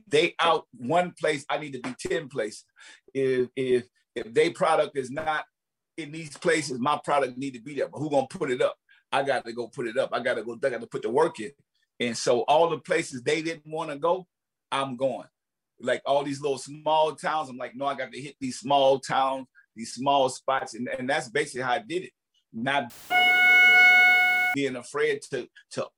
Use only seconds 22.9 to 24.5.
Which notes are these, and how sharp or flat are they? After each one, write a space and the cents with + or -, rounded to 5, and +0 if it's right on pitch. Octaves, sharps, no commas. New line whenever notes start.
F#5 -20